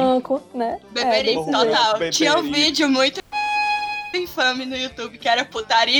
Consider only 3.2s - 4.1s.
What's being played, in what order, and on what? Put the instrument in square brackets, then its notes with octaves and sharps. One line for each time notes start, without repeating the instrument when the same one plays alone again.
[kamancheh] G#5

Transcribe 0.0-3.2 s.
Branco, né? Beberibe, jeito. total. Beberibe. Tinha um vídeo muito